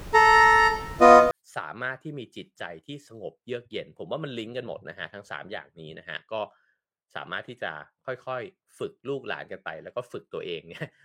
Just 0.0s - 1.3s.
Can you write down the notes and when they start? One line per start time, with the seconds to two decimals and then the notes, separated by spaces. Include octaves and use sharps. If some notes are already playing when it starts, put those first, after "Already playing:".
0.14 A4 A#5
1.01 B3 F4 D#5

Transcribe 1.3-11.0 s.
สามารถที่มีจิตใจที่สงบเยือกเย็น ผมว่ามันลิงก์กันหมดนะฮะทั้ง 3 อย่างนี้นะฮะก็ สามารถที่จะค่อยๆ ฝึกลูกหลานกันไป แล้วก็ฝึกตัวเองเนี่ย